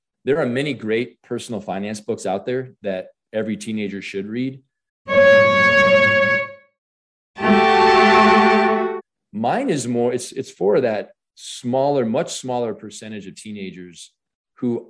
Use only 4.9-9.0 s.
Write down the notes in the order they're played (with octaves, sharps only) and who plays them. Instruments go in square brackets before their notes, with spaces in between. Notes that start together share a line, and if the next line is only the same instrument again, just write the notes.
[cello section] C#5
[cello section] A3 F#4 [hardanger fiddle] G4 A5